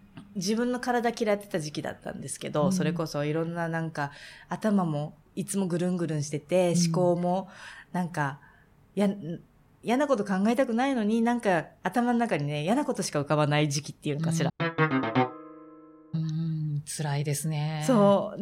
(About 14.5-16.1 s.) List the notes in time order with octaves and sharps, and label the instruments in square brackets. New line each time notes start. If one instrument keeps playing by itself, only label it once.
[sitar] E3
D#3
C3
A2
B2